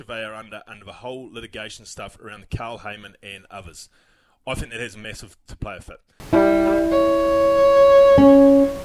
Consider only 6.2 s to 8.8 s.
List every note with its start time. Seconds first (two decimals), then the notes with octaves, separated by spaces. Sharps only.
6.33 G3 E4
6.92 C#5
8.18 C#4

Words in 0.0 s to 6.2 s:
they are under under the whole litigation stuff around the Carl Hayman and others? I think that has a massive to play with it.